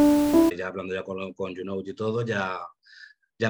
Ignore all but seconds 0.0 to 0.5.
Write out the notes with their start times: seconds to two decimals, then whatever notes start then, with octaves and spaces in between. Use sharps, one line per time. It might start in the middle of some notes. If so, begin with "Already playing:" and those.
Already playing: D4
0.33 E4